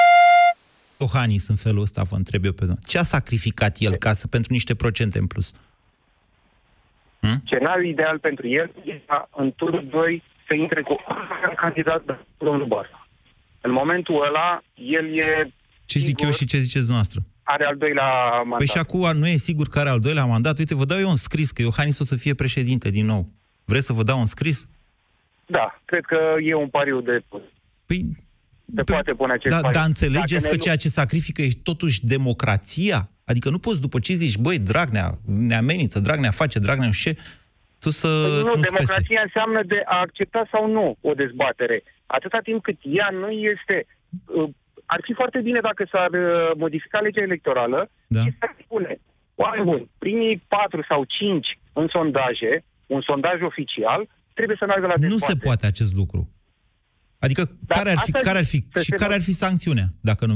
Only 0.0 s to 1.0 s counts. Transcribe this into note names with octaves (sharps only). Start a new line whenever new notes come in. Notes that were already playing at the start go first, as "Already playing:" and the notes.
Already playing: F5